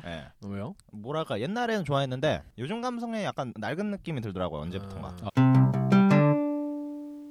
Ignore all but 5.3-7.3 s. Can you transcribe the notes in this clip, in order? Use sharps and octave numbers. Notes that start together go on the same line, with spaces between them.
C3
C2
C2
G3
D3 D4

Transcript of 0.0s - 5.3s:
예. 왜요? 뭐랄까 옛날에는 좋아했는데 요즘 감성에 약간 낡은 느낌이 들더라고요 언제부턴가 아.